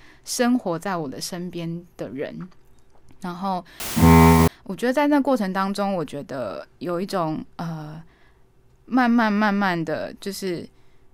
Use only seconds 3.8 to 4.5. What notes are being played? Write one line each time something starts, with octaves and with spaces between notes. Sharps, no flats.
E2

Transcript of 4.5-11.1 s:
我觉得在那过程当中，我觉得有一种呃，慢慢慢慢的就是